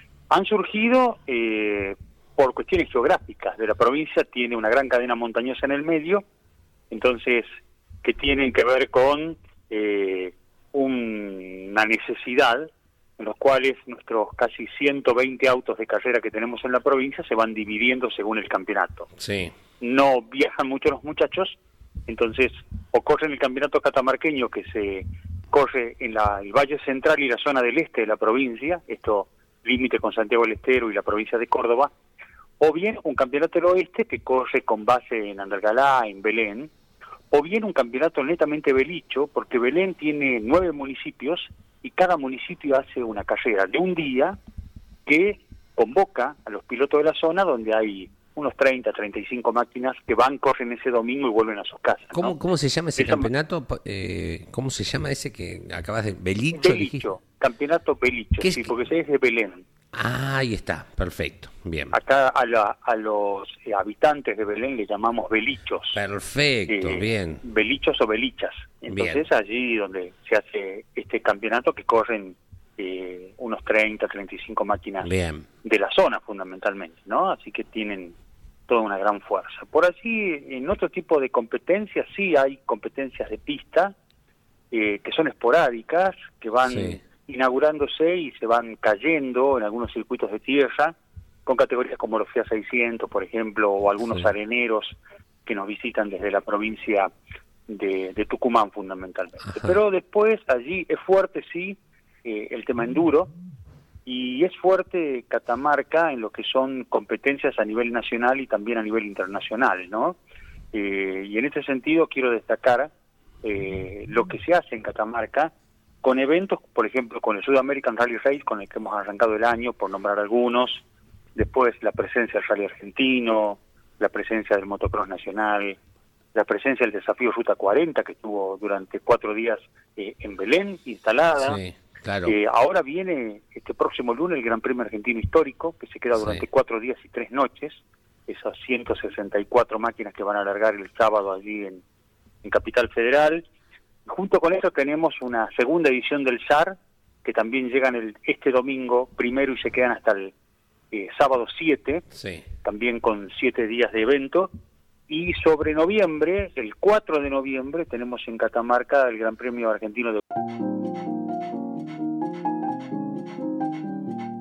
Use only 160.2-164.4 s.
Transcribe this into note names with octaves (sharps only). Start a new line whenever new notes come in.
F5
A#2 G5
G3 C4 D#4
F3
A#3 D#4
F3 F5
A#3 C#4
D#3
A#3 D#4
F3 G#5
A#3 D#4 G#5
G5
C3 G#5
D#3 G#3 C#4
F3
C4 D#4
D#3 G5
G3 C#4
A#2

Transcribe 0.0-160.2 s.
han surgido eh, por cuestiones geográficas. De la provincia tiene una gran cadena montañosa en el medio, entonces, que tienen que ver con eh, una necesidad en los cuales nuestros casi 120 autos de carrera que tenemos en la provincia se van dividiendo según el campeonato. Sí. No viajan mucho los muchachos, entonces o corren el campeonato catamarqueño que se corre en la, el Valle Central y la zona del este de la provincia, esto límite con Santiago del Estero y la provincia de Córdoba, o bien un campeonato del oeste que corre con base en Andalgalá, en Belén, o bien un campeonato netamente belicho, porque Belén tiene nueve municipios y cada municipio hace una carrera de un día que convoca a los pilotos de la zona donde hay unos 30, 35 máquinas que van, corren ese domingo y vuelven a sus casas. ¿Cómo, ¿cómo se llama ese campeonato? Eh, ¿Cómo se llama ese que acabas de... Belicho? Belicho, campeonato Belicho, sí, porque ese es de Belén. Ah, ahí está, perfecto, bien. Acá a, la, a los eh, habitantes de Belén le llamamos belichos. Perfecto, eh, bien. Belichos o belichas. Entonces allí donde se hace este campeonato que corren eh, unos 30, 35 máquinas de la zona fundamentalmente, ¿no? Así que tienen toda una gran fuerza. Por así, en otro tipo de competencias sí hay competencias de pista que son esporádicas, que van inaugurándose y se van cayendo en algunos circuitos de tierra, con categorías como los FIA 600, por ejemplo, o algunos areneros que nos visitan desde la provincia de, Tucumán fundamentalmente. Pero después allí es fuerte, sí, eh, el tema enduro, y es fuerte Catamarca en lo que son competencias a nivel nacional y también a nivel internacional, ¿no? Eh, y en este sentido quiero destacar eh, lo que se hace en Catamarca con eventos, por ejemplo, con el South American Rally Race, con el que hemos arrancado el año, por nombrar algunos, después la presencia del Rally Argentino, la presencia del Motocross Nacional, la presencia del Desafío Ruta 40, que estuvo durante cuatro días eh, en Belén, instalada. Sí, claro. Eh, ahora viene este próximo lunes el Gran Premio Argentino Histórico, que se queda durante cuatro días y tres noches, esas 164 máquinas que van a alargar el sábado allí en, en Capital Federal Junto con eso tenemos una segunda edición del SAR, que también llegan el, este domingo primero y se quedan hasta el eh, sábado 7, también con siete días de evento. Y sobre noviembre, el 4 de noviembre, tenemos en Catamarca el Gran Premio Argentino de